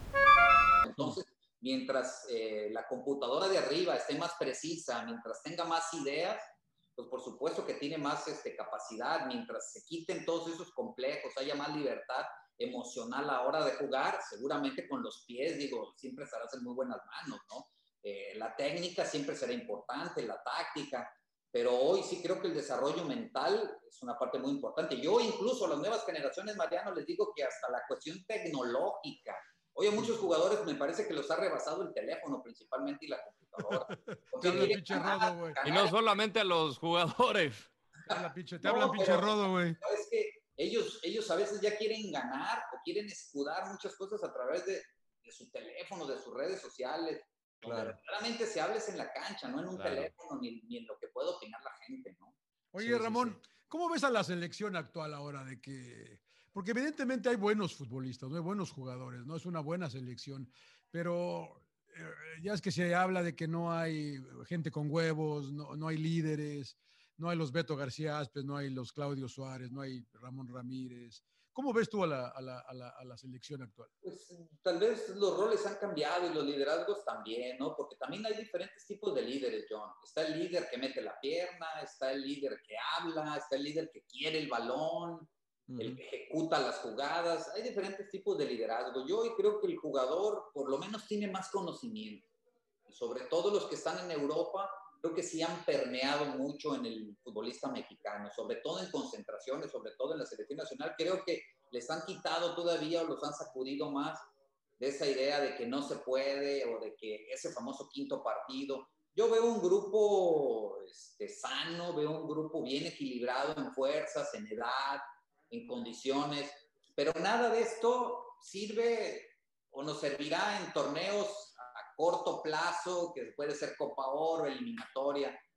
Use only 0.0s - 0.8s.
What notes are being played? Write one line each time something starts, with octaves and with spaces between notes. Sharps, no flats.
C#5
D6
F5
E6